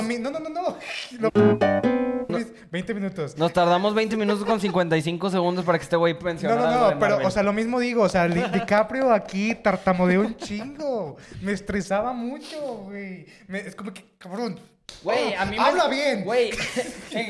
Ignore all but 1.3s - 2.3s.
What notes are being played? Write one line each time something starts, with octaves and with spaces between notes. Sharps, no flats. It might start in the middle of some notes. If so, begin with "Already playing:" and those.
F#2 A2 G#3
G2 D5 D#5 F#5
B3 C4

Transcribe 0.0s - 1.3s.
lo mi- no, no, no, no. Lo